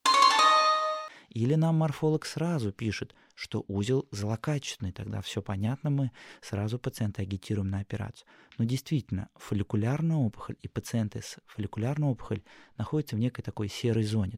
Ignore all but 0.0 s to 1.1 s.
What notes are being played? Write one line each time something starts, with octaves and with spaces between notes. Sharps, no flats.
C6
C#5
C6
A5
D#5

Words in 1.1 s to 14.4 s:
Или нам морфолог сразу пишет, что узел злокачественный, тогда все понятно, мы сразу пациента агитируем на операцию. Но действительно, фолликулярная опухоль и пациенты с фолликулярной опухолью находятся в некой такой серой зоне.